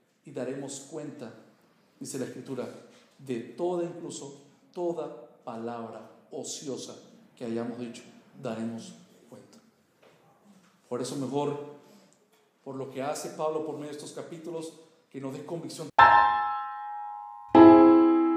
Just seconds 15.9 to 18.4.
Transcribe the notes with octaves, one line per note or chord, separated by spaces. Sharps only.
G#5 A#5 C6 E6 G6 A6
C4 E4 G#4 G#5